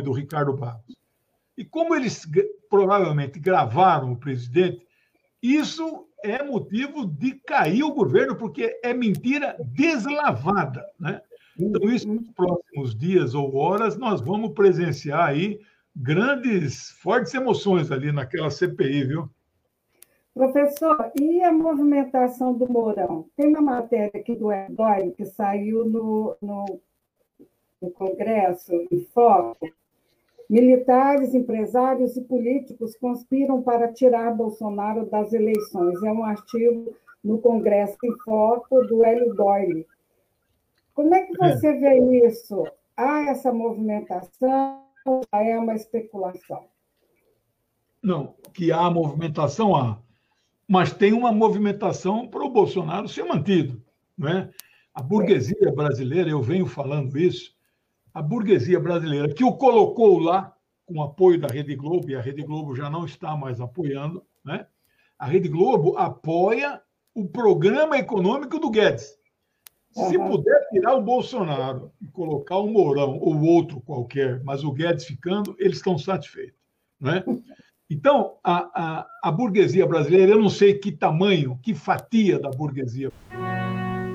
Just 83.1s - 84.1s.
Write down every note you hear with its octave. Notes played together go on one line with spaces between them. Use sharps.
A#2 F#3 F#4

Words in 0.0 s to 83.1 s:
do Ricardo Barros. E como eles provavelmente gravaram o presidente, isso é motivo de cair o governo, porque é mentira deslavada. Né? Então, isso nos próximos dias ou horas, nós vamos presenciar aí grandes, fortes emoções ali naquela CPI, viu? Professor, e a movimentação do Mourão? Tem uma matéria aqui do Erdói que saiu no, no, no Congresso, em Foco. Militares, empresários e políticos conspiram para tirar Bolsonaro das eleições. É um artigo no Congresso em Foco do Hélio Doyle. Como é que você é. vê isso? Há essa movimentação ou é uma especulação? Não, que há movimentação, há mas tem uma movimentação para o Bolsonaro ser mantido. Né? A burguesia brasileira, eu venho falando isso, a burguesia brasileira que o colocou lá com o apoio da Rede Globo, e a Rede Globo já não está mais apoiando, né? a Rede Globo apoia o programa econômico do Guedes. Se uhum. puder tirar o Bolsonaro e colocar o Mourão ou outro qualquer, mas o Guedes ficando, eles estão satisfeitos. Né? Então, a, a, a, burguesia brasileira, eu não sei que tamanho, que fatia da burguesia